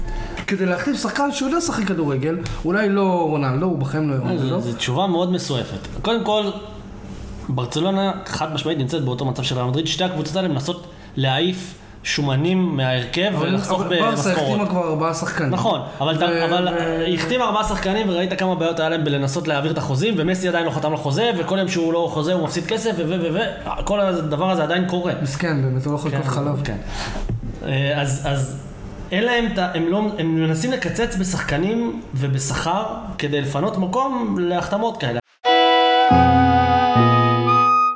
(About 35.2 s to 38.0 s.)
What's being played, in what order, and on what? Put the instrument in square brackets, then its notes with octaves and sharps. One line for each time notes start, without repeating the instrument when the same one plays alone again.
[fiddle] E4 B4 [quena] F#5
[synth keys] F2 B2 C4 [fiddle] B3 G#4
[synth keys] A#2 F4 [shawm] D#5
[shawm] D#6